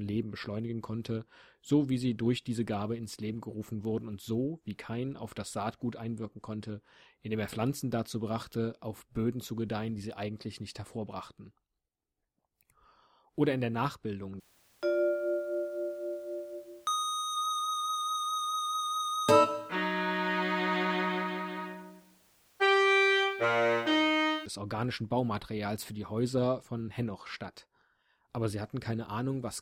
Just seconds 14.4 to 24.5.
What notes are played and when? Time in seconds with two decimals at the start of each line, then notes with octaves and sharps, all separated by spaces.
14.83 F4 D5
16.87 D#6
19.29 D#4 A4 D5 B5 E6
19.70 F#3 D#4
22.61 G4
23.40 A#2
23.86 D#4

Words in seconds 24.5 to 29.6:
des organischen Baumaterials für die Häuser von Henoch statt. Aber sie hatten keine Ahnung, was